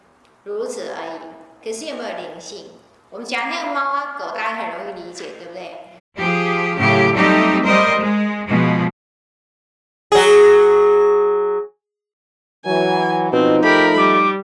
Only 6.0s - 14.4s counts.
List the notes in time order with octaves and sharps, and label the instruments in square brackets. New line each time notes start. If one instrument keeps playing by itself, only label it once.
[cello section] F3 G4 G#4
A2 C#3 F#3 G4
F#3 G3 A3 C4 D#4 G4
G3 A#4 C5 D#5
G#3
B2 F3 G#3
[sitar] F#3 G#4
[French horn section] E3 F#3 [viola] G#5
[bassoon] B2 [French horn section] F3 D#4 [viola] C4
[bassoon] A3 [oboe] G4 [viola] A#4 B5
[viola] G3 [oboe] D6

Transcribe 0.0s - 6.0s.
如此而已。可是有没有灵性？我们讲那个猫啊狗，大家很容易理解，对不对？